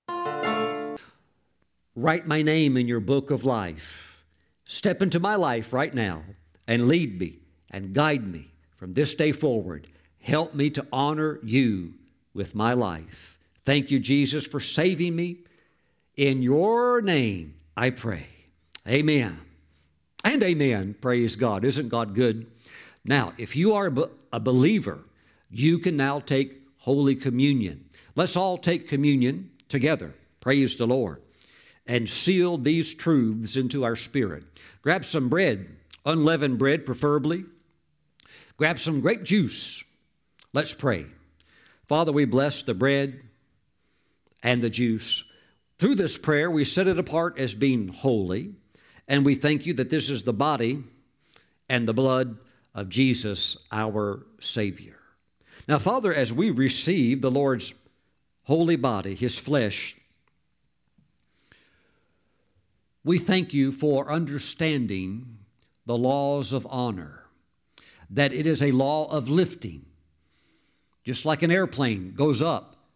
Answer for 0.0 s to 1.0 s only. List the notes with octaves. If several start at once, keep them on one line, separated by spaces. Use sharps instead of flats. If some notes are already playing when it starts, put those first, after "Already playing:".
F4
D3
A3 A4 F5